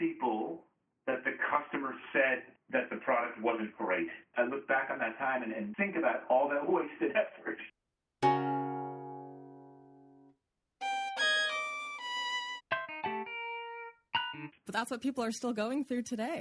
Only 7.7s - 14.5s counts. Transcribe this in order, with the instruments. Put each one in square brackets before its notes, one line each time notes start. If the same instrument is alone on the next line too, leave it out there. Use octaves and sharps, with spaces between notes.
[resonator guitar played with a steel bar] C#3 C#4 F#4 A#4
[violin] G5
D#5 G#6
D6
B5
[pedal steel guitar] E5 C6 G6
D#4
A3 G4 F#5 A5
A#4
A#5 B5 F#6
D3 D#4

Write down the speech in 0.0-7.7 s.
people that the customer said that the product wasn't great. I look back on that time and, and, think about all that wasted effort.